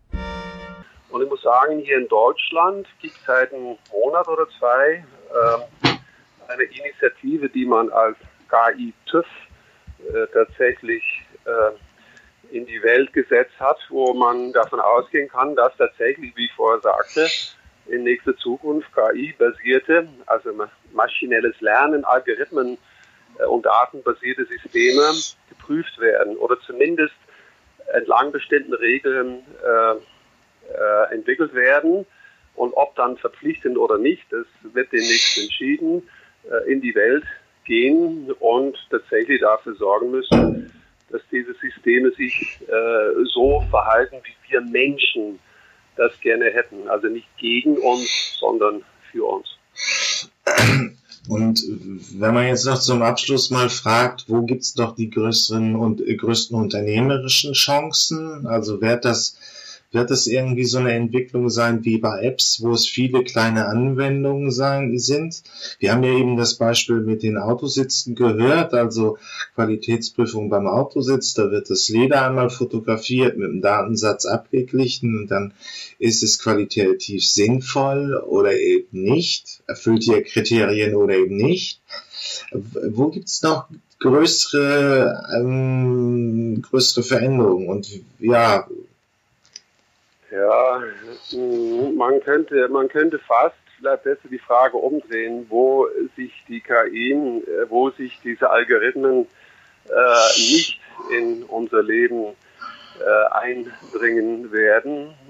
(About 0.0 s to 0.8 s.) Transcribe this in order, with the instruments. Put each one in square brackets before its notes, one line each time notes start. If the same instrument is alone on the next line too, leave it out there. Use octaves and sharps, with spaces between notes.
[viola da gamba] F3 A#4 D5 [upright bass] F#3